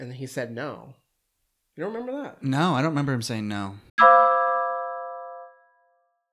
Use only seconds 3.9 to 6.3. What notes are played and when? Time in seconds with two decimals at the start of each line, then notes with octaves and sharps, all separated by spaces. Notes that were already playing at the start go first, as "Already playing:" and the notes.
3.98 C5 F5 B5 D6 E6 G#6